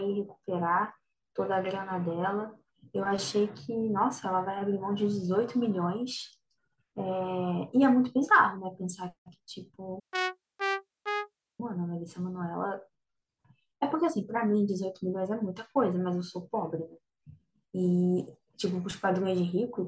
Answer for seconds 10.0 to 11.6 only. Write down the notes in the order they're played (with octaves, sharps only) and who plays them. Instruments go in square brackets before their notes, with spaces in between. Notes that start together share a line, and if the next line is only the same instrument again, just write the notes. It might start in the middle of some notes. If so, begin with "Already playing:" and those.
[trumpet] F#4
G4
G#4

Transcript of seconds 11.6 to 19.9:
mano, a Larissa Manoela é porque, assim, pra mim, 18 milhões é muita coisa, mas eu sou pobre, né? E, tipo, os padrões de rico,